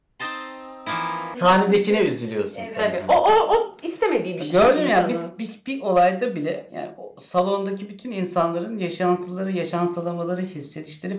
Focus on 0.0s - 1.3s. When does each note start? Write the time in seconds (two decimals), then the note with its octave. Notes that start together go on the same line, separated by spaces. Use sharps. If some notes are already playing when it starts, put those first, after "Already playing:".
0.20 C4 D#4 C5 D#5 A5 C6
0.86 E3 F3 A#3 D#4 E4